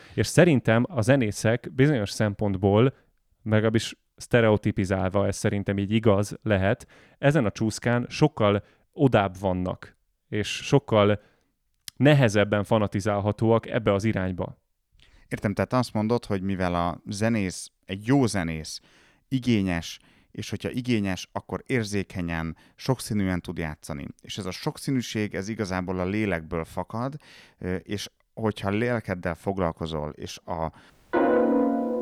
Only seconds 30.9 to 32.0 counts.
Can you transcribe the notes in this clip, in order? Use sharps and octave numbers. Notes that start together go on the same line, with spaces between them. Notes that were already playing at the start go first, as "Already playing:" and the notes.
A#3 C4 C#4 D#4 F4 B4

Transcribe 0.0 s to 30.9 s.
És szerintem a zenészek bizonyos szempontból, legalábbis sztereotipizálva, ez szerintem így igaz lehet, ezen a csúszkán sokkal odább vannak, és sokkal nehezebben fanatizálhatóak ebbe az irányba. Értem, tehát azt mondod, hogy mivel a zenész, egy jó zenész, igényes, és hogyha igényes, akkor érzékenyen, sokszínűen tud játszani. És ez a sokszínűség, ez igazából a lélekből fakad, és hogyha lelkeddel foglalkozol, és a